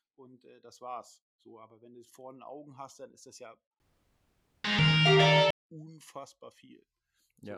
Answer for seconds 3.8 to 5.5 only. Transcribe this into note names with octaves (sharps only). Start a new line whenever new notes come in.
G#3 D#4
D#3 A#4
G4 F5
A4 D5 A#5